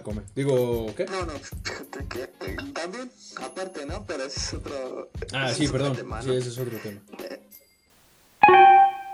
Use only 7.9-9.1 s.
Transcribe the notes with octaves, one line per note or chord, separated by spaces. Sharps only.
G#5
F#4
G5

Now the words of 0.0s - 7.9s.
come. Digo, ¿qué? No, no, fíjate que Eh, También, aparte, ¿no? Pero ese es otro. Ah, sí, perdón. tema, Sí, ¿no? ese es otro tema.